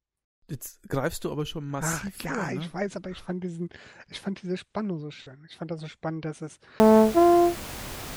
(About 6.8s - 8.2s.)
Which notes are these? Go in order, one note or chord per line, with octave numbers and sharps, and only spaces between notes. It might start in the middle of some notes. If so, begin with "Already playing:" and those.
Already playing: A3
F4